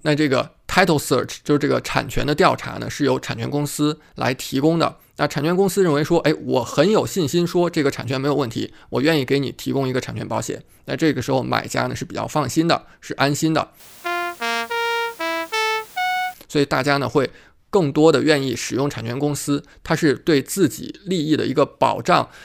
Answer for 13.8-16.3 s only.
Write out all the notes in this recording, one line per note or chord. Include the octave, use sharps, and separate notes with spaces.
F4
A#3
A#4
E4
A4
F#5